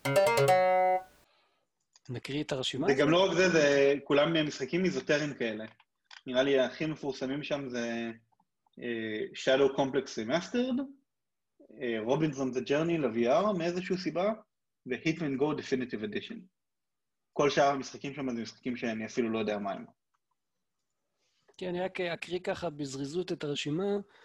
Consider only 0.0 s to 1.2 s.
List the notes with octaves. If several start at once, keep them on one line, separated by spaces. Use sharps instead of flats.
C#3
G3
A#3
C#3
F#3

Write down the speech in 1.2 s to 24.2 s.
נקריא את הרשימה? זה גם לא רק זה, זה כולם משחקים איזוטריים כאלה. נראה לי הכי מפורסמים שם זה uh, Shadow Complex Remastered, רובינזון uh, The Journey ל-VR מאיזושהי סיבה, ו-Hitman Go Definitive Edition. כל שאר המשחקים שם זה משחקים שאני אפילו לא יודע מה הם. כן, אני רק אקריא ככה בזריזות את הרשימה.